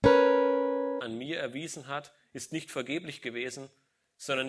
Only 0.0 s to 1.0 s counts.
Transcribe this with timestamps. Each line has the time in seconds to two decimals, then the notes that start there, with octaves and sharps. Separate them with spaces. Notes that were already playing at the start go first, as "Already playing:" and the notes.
0.04 C#4 A#4 B4